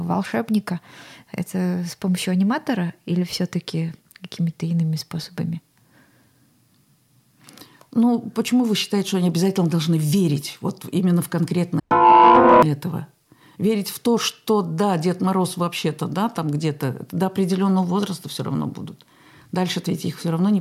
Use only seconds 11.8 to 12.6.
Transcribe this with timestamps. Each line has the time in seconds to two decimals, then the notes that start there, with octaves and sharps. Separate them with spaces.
11.91 F4 A4 B4
12.10 E4
12.23 A#3 F4 A4
12.34 C3 B3 A#4
12.49 G3 D#4 E4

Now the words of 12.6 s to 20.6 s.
этого? Верить в то, что да, Дед Мороз вообще-то, да, там где-то до определенного возраста все равно будут. Дальше-то ведь их все равно не